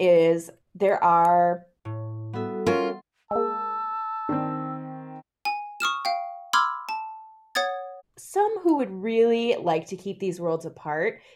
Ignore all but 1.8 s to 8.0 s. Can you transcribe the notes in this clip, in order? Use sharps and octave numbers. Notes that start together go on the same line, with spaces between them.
A2
G3 B3 F#4 A4 E5
C#4 F4 A#4 C6 A6
G#3 A#3 A5 E6
D#3 C4 D4
G#5
C#6 D#6 F6 E7
F5 G5
B5 C6 D6 E6 F6 G#6
A5
C#5 F#5 D#6 G#6 A6